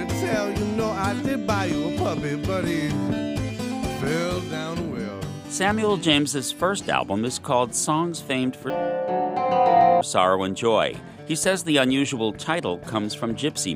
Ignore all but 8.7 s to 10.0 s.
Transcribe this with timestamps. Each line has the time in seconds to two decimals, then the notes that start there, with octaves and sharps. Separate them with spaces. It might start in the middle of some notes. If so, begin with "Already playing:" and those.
Already playing: D3 F3 G#3 D4
9.08 D3 F#3 A3
9.36 C4
9.51 B3
9.65 A2 F3 A3 A#3
9.81 C4